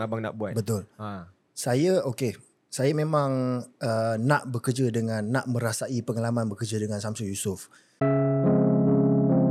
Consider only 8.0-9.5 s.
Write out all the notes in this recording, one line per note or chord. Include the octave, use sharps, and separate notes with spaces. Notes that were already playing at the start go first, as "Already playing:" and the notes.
C#3 E5
F3 G#3 C4
C#3
F3 G#3 C4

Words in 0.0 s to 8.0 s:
abang nak buat. betul. Ha. saya okey saya memang uh, nak bekerja dengan nak merasai pengalaman bekerja dengan Samsul Yusof.